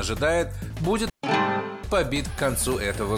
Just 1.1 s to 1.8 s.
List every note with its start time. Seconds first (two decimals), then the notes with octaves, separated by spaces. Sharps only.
1.23 C#4
1.26 C3
1.28 A3
1.31 G3
1.33 G#2